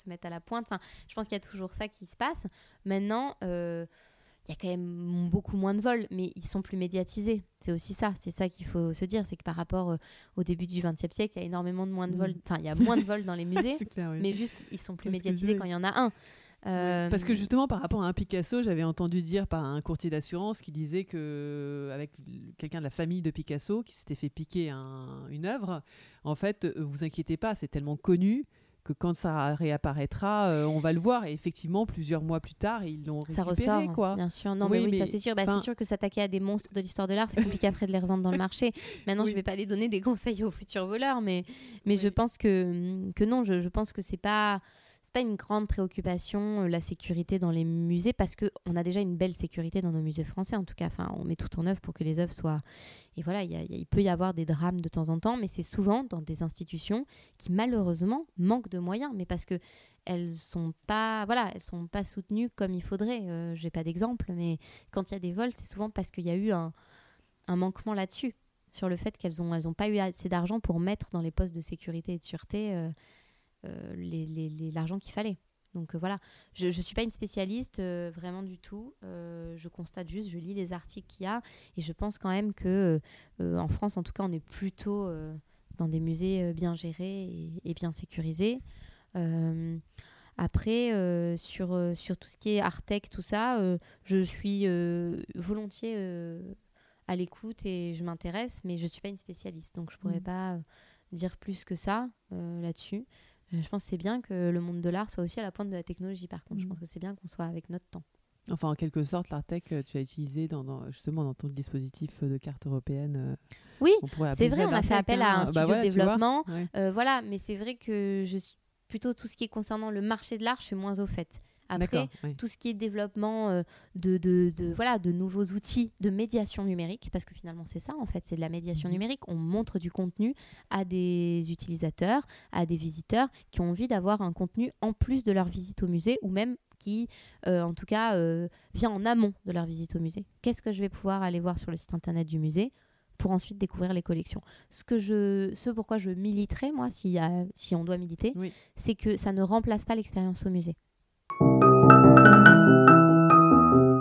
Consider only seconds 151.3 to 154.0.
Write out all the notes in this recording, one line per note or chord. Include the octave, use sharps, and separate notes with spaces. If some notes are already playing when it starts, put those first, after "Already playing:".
Already playing: C#6
C2
C3 D#6
C2
E6
C2
E6
G#3 F#6
E6
E3 F#6
C3
E3 E6
E3
E3 D#6
E2
C3